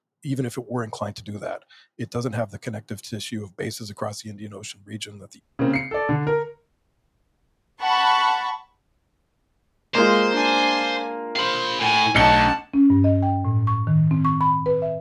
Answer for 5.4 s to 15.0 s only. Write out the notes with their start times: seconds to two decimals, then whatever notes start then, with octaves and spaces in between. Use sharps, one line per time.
5.59 C#3 A#3 C4
5.74 C7 C#7
5.91 A4 D5
6.09 D3
6.27 A#4
7.80 F#5 A5 B5 C#6
9.95 G#3 A#3 F4 C5
10.34 D4 G#5
11.36 C5 F5 B5
11.80 A2 G#5
12.15 B1 A3 D4 F#5 A5 C#7 G7
12.74 C#4
12.90 G2
13.04 D#5
13.23 G5
13.45 A2
13.67 C#6
13.87 D#3
14.11 C4
14.25 C#6
14.41 B5
14.66 B4
14.82 E5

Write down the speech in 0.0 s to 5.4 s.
even if it were inclined to do that. It doesn't have the connective tissue of bases across the Indian Ocean region that the